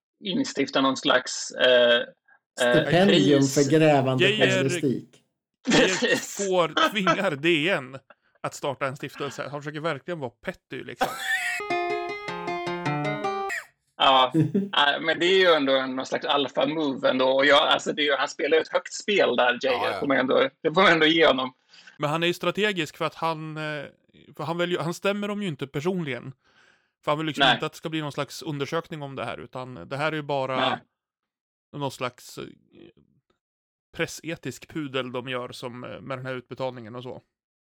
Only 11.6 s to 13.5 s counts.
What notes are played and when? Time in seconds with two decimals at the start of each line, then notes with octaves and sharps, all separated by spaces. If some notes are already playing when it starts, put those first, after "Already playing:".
Already playing: G#4
11.70 F4
11.90 G#4
12.09 G#4
12.28 F3
12.47 F4
12.67 F3
12.85 D3
13.04 G#3
13.24 G4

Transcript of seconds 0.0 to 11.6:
instiftar någon slags eh, eh, Stipendium för grävande Geijer- journalistik. Precis. får, tvingar DN att starta en stiftelse. Han försöker verkligen vara petty liksom.